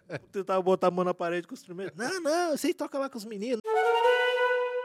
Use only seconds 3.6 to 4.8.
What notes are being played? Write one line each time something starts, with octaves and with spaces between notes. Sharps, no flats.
A4
F#5
A#4
A#5
B4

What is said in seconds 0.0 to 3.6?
tentava botar a mão na parede com o instrumento. Não, não, você toca lá com os meninos.